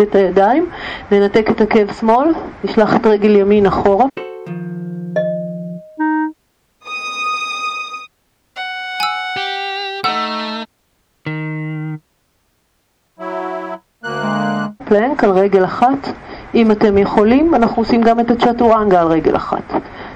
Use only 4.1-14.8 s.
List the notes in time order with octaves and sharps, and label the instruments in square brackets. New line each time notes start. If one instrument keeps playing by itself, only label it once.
[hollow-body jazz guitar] F#4 A4 C5
D#3 F3
[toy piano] D#5
[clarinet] D#4
[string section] D#6
[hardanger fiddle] F#5
[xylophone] G#5 E6
[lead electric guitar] G4
[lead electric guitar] A3 [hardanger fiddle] D#4 [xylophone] F#5 [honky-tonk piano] E6
[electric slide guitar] D#3
[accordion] F#3 E4
D2 A#3 F#6
[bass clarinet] G#3